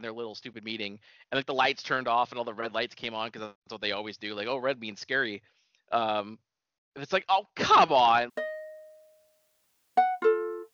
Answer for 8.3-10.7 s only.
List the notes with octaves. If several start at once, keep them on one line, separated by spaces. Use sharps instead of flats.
D#5
F#5
F4 A4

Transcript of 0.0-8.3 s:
their little stupid meeting and like the lights turned off and all the red lights came on because that's what they always do. Like oh red means scary. Um, it's like oh come on